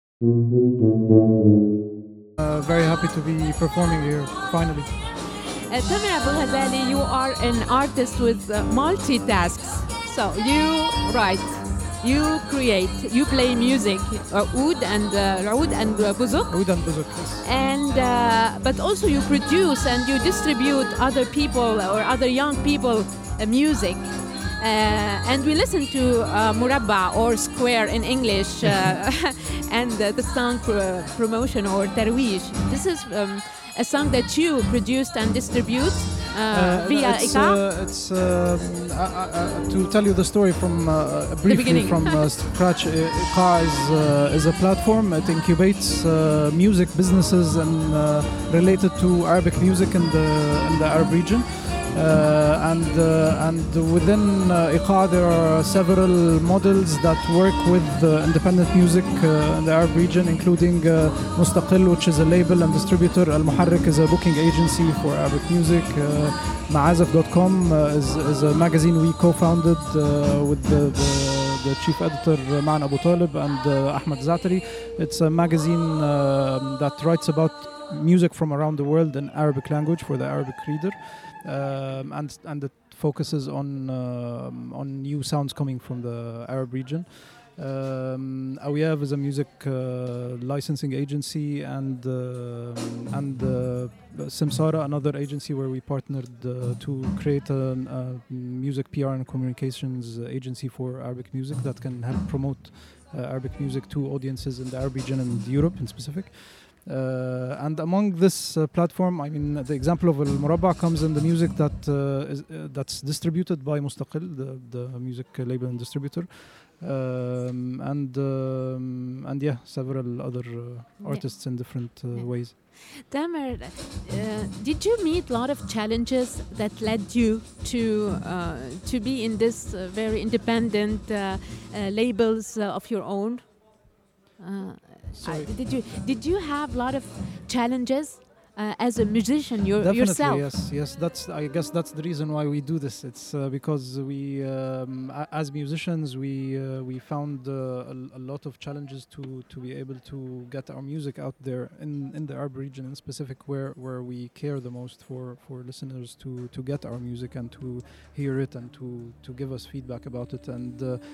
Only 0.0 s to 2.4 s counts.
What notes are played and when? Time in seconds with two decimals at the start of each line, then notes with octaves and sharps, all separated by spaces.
0.21 A#2
0.50 B2
0.80 A2
1.09 A2
1.39 G#2